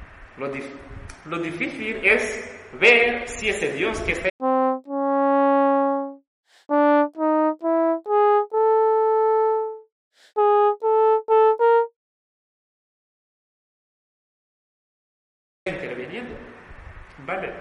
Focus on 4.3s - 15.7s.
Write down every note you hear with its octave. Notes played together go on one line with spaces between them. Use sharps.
C4
C#4
D4
D#4
E4
G#4
A4
G#4
A4
A4
A#4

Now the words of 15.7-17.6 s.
interviniendo. ¿Vale?